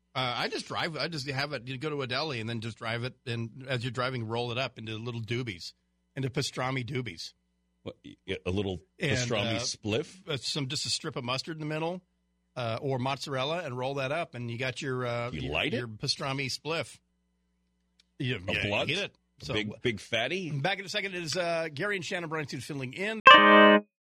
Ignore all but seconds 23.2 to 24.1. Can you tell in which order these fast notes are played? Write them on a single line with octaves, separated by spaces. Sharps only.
C5 D5 D#4 G#3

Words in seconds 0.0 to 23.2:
Uh, I just drive. I just have it. You go to a deli and then just drive it, and as you're driving, roll it up into little doobies, into pastrami doobies a little and, pastrami uh, spliff, uh, some just a strip of mustard in the middle, uh, or mozzarella, and roll that up, and you got your uh, you your, light your it? pastrami spliff. You, a yeah, get it. So, a big, big fatty. Back in a second is uh, Gary and Shannon Brunington filling in.